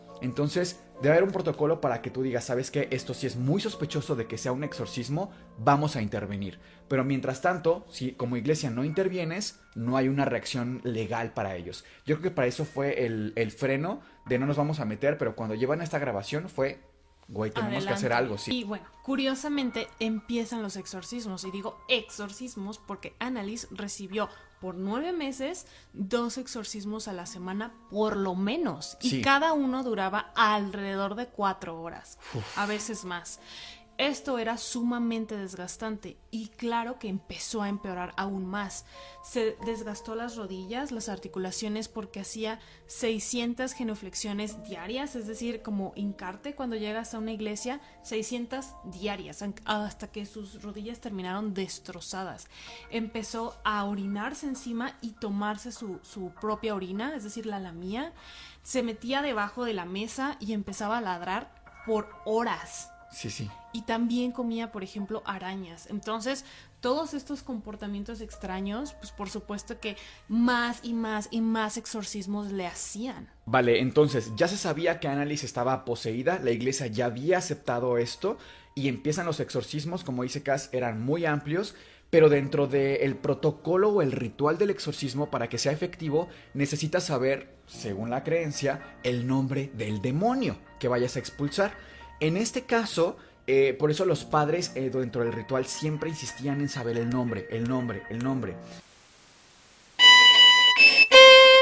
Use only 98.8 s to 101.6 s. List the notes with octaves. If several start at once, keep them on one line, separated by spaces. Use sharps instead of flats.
B5
B5
E7
C5